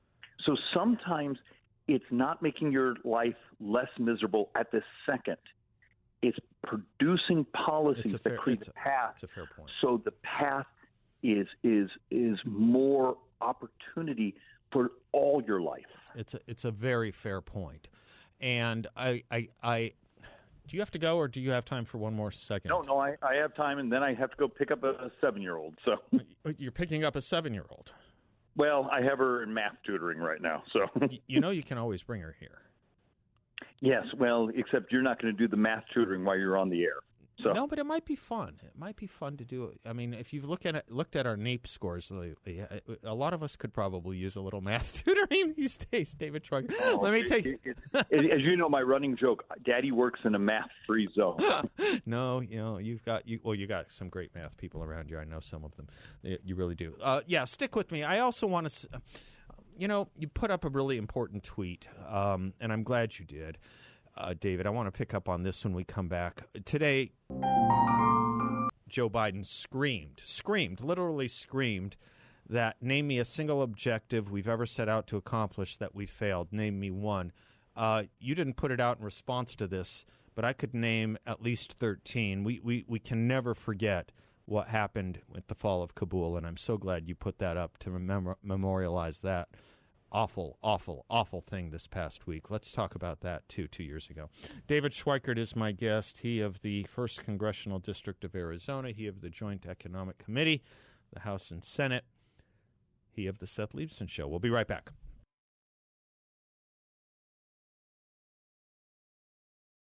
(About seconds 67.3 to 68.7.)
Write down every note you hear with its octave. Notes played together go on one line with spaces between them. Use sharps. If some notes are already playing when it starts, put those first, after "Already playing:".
Already playing: C2 C4
G5
A#2
A#5
D6
A3 C6
C4 D6